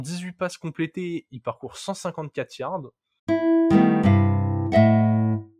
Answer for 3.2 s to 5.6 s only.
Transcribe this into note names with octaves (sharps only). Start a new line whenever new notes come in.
E4
D#3 G3 A3 B3
G2 C3 E4 F5
A2 D#5 E5 F#5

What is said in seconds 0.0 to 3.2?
18 passes complétées, il parcourt 154 yards,